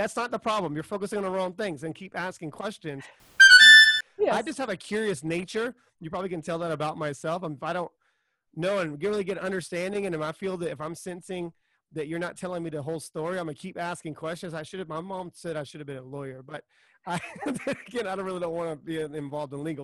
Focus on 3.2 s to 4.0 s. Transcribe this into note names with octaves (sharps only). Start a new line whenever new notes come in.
G6
F#6
A6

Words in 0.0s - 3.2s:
That's not the problem. You're focusing on the wrong things, and keep asking questions.